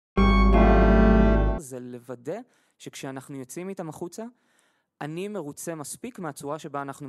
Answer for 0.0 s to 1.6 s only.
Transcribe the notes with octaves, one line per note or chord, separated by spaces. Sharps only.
G#1 G3 C#6
F#2 A2 G3 A3 F4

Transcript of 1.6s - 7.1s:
זה לוודא שכשאנחנו יוצאים איתם החוצה, אני מרוצה מספיק מהצורה שבה אנחנו